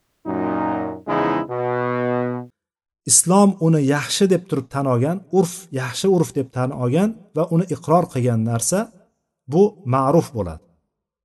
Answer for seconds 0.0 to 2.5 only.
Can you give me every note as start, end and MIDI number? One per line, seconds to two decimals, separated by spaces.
0.26 0.97 42
0.26 0.97 46
0.26 0.97 63
1.07 1.41 40
1.07 1.41 49
1.07 1.41 53
1.07 1.41 56
1.07 1.41 63
1.07 1.41 64
1.49 2.41 47